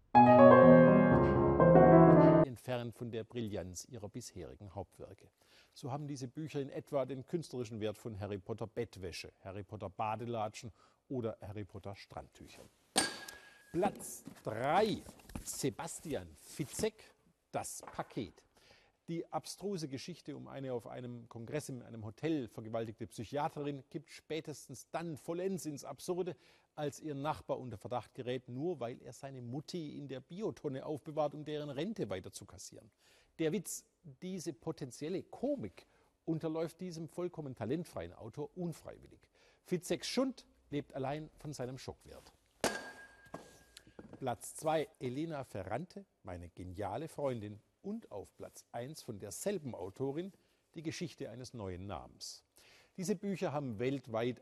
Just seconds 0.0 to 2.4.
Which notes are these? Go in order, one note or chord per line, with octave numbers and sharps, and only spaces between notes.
B2 G#5
D#5
B2 C#5
C5
E2
G3
C#2
C#2
E3 C5
F#4
E3
E4
D3 D#4
D4
D#4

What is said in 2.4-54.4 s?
entfernt von der Brillanz ihrer bisherigen Hauptwerke. So haben diese Bücher in etwa den künstlerischen Wert von Harry Potter Bettwäsche, Harry Potter Badelatschen oder Harry Potter Strandtüchern. Platz 3. Sebastian Fitzek, das Paket. Die abstruse Geschichte um eine auf einem Kongress in einem Hotel vergewaltigte Psychiaterin kippt spätestens dann vollends ins Absurde, als ihr Nachbar unter Verdacht gerät, nur weil er seine Mutti in der Biotonne aufbewahrt, um deren Rente weiter zu kassieren. Der Witz, diese potenzielle Komik unterläuft diesem vollkommen talentfreien Autor unfreiwillig. Fitzeks Schund lebt allein von seinem Schockwert. Platz 2 Elena Ferrante, meine geniale Freundin, und auf Platz 1 von derselben Autorin die Geschichte eines neuen Namens. Diese Bücher haben weltweit